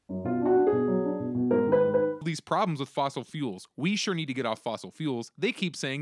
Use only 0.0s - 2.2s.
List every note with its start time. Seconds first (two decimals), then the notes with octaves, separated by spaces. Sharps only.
0.09 F#2
0.24 B2 F4
0.41 D4 F#4
0.56 D4
0.67 G#4
0.72 B2
0.88 F#3
1.04 D4
1.20 B2
1.35 B2
1.51 G#2 A#4
1.67 D#3
1.72 B4
1.83 G#2
1.94 B4